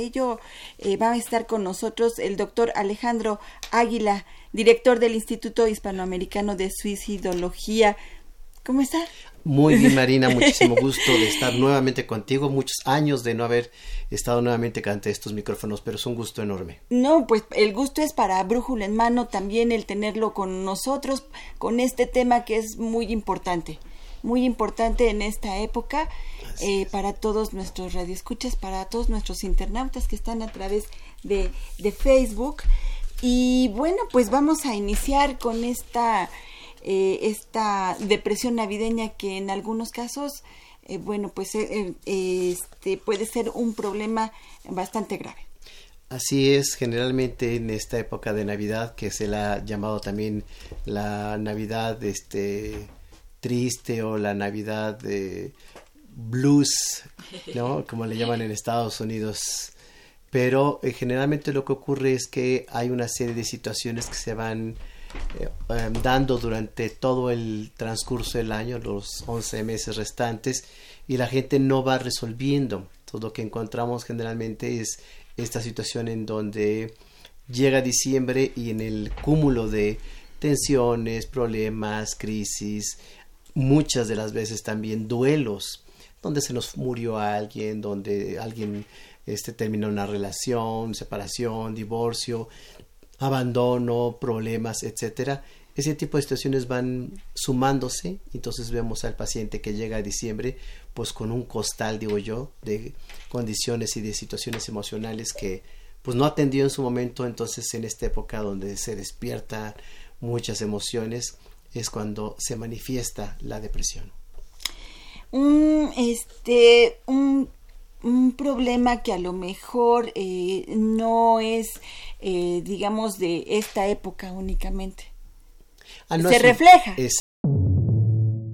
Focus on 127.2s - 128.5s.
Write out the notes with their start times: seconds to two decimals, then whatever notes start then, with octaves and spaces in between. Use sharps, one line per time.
127.44 C#3
127.55 F#2
127.66 F#2
127.77 A2
127.89 A2